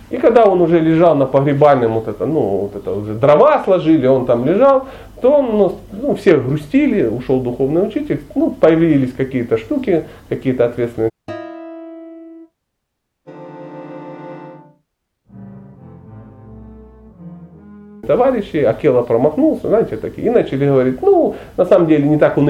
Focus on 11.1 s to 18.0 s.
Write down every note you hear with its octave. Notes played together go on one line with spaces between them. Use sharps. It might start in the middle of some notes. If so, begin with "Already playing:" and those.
E4 F4 D#5 E5
D3 D#3 F3 C4 D4
C2 A#2 C#3 G3
F2 C3 E3 A3
G#1 A2 C3
B1 A3
E2 D#3 F3
G#3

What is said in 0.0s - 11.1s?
И когда он уже лежал на погребальном, вот это, ну, вот это уже дрова сложили, он там лежал, то он, ну, ну, все грустили, ушел духовный учитель, ну, появились какие-то штуки, какие-то ответственные